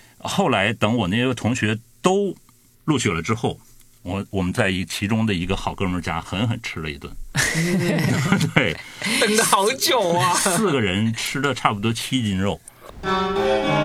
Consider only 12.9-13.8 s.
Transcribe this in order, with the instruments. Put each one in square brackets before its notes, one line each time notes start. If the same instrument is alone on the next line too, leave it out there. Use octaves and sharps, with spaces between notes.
[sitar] F#3 G3
G#2 G4
D3 G#3 C#4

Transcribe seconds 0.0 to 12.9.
后来等我那些同学都录取了之后，我我们在一其中的一个好哥们儿家狠狠吃了一顿，对，等了好久啊，四个人吃了差不多七斤肉，